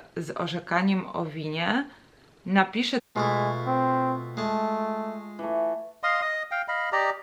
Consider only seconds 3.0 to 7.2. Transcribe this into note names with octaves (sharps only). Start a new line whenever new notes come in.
B2 G#3 A3 E4 F4 C#6
C4
G#3 A3 A5
E3 A3
D#5 F5 C6 D#6
D#5 D#6
F5 G5
D#5 F5 B5
G4 D5 D#5 A#5